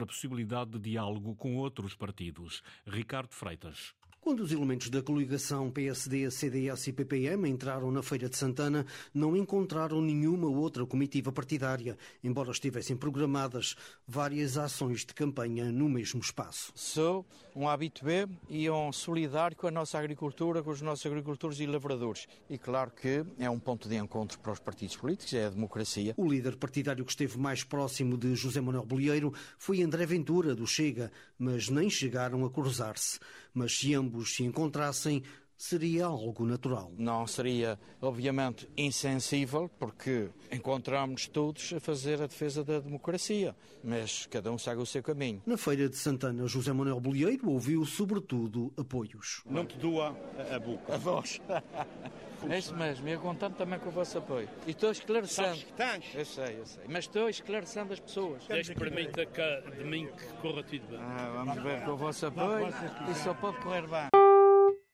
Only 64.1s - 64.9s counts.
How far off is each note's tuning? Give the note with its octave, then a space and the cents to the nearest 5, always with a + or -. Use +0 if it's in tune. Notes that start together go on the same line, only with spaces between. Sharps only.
G4 +15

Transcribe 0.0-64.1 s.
a possibilidade de diálogo com outros partidos. Ricardo Freitas. Quando os elementos da coligação PSD, CDS e PPM entraram na Feira de Santana, não encontraram nenhuma outra comitiva partidária, embora estivessem programadas várias ações de campanha no mesmo espaço. Sou um habitué e um solidário com a nossa agricultura, com os nossos agricultores e lavradores. E claro que é um ponto de encontro para os partidos políticos, é a democracia. O líder partidário que esteve mais próximo de José Manuel Bolieiro foi André Ventura, do Chega, mas nem chegaram a cruzar-se. Mas se ambos se encontrassem, seria algo natural. Não seria, obviamente, insensível, porque encontramos todos a fazer a defesa da democracia, mas cada um segue o seu caminho. Na Feira de Santana, José Manuel Bolieiro ouviu, sobretudo, apoios. Não te doa a boca. A voz. É isso mesmo, e eu contando também com o vosso apoio. E estou esclarecendo. Eu sei, eu sei. Mas estou esclarecendo as pessoas. Deus permita que de mim que corra tudo bem. Ah, vamos ver com o vosso apoio. E só pode correr bem.